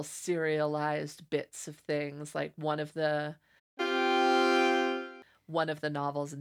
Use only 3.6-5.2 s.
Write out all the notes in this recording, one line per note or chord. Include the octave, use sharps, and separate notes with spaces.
C4 F4 G4 G5